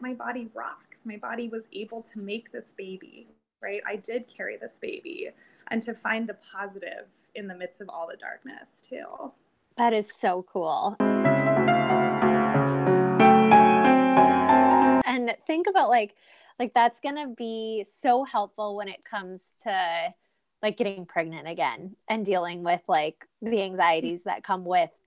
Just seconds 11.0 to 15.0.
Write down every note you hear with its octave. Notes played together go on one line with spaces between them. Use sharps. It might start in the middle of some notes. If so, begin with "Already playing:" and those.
Already playing: B2 G#3 C4 E4
C#3 E5
E5
D2
F5
D2 F#5
D2
C#3
F#3
A3 G5
F#3 G#5
C4 G5
F#2 G#5
C4 A5
A#5
C4